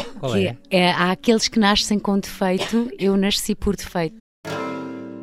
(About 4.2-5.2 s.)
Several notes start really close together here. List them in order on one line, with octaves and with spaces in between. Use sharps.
A2 A#3 G3 C4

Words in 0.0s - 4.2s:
Qual que é? é? Há aqueles que nascem com defeito, eu nasci por defeito.